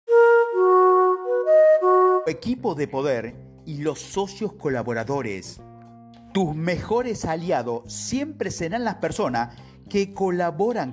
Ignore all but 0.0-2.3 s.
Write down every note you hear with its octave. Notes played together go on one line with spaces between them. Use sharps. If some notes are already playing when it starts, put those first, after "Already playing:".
A#4
F#4
B4
D#5
F#4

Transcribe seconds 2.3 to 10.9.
equipo de poder y los socios colaboradores. Tus mejores aliados siempre serán las personas que colaboran